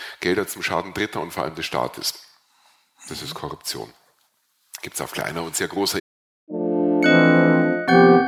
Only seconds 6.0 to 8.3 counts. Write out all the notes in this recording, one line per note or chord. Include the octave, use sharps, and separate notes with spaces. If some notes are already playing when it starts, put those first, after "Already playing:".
F3 A3 D4
E3 C4 D#5 F#6 C#7
D#2 C3 F3 B3 C4 G4 F#5 G6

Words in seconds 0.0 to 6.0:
Gelder zum Schaden Dritter und vor allem des Staates. Das ist Korruption gibt es auf kleiner und sehr großer